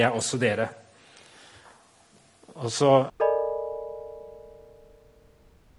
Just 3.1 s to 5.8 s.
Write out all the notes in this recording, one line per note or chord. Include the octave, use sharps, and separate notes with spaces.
A4 A#4 D5 D#5 G#5 B5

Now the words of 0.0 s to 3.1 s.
jeg også dere'. Og så